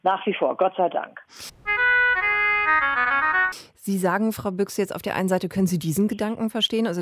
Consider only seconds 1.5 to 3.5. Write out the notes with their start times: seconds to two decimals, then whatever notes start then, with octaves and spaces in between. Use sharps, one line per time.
1.67 G#4
1.78 B4
2.15 F#4
2.22 G#4
2.66 D#4
2.81 C#4
2.95 B3
3.06 B3
3.10 C#4
3.21 D#4
3.33 F#4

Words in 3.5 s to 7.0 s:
Sie sagen, Frau Büchs, jetzt auf der einen Seite können Sie diesen Gedanken verstehen, also